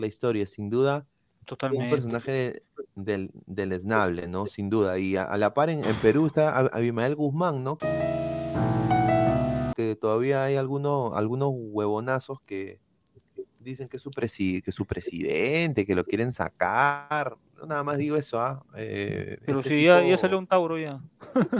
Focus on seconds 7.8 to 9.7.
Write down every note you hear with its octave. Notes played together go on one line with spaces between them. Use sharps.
D#2 C#3 E3 D#5
E5
B1 A2 E3
F#5
E5
C#2 B2